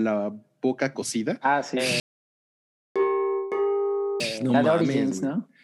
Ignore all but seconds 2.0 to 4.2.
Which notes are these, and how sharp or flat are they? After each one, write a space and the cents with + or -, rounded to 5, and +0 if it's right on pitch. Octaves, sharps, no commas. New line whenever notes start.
G4 +0 A#4 -15
G4 +40 A#4 -45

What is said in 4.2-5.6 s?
No la de Origins. ¿no?